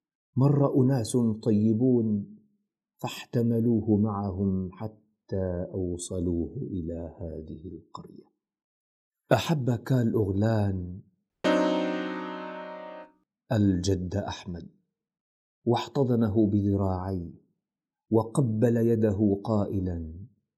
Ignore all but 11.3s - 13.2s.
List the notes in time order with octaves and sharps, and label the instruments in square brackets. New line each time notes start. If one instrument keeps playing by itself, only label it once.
[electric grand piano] F#3 C4 D4 D#4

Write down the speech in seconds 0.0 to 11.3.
مر أناس طيبون فاحتملوه معهم حتى حتى أوصلوه إلى هذه القرية. أحب كال أغلان